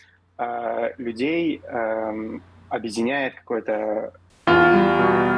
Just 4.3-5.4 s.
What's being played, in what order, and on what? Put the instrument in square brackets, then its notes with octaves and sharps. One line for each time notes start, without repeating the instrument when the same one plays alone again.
[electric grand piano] E2 [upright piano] F4
[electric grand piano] G3
B2